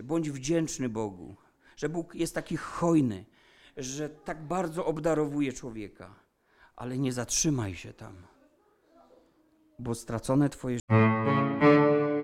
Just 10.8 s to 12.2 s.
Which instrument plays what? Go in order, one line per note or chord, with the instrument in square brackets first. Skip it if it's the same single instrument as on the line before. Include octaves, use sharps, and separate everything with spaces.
[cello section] A2
C#3
D3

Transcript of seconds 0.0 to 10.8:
bądź wdzięczny Bogu, że Bóg jest taki hojny, że tak bardzo obdarowuje człowieka. Ale nie zatrzymaj się tam, bo stracone Twoje